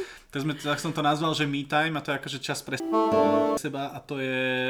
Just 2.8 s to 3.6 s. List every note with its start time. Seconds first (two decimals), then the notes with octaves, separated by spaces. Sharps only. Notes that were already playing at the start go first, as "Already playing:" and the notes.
Already playing: E4 G4
2.92 A3
3.11 A3 A#3 D4
3.31 A3